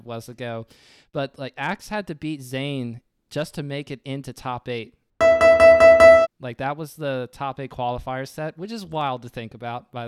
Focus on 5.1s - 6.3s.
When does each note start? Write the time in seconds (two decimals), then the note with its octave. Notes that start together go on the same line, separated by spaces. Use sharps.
5.21 E5
5.41 E5
5.60 E5
5.80 E5
6.00 E5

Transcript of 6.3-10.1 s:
Like that was the top eight qualifier set, which is wild to think about, by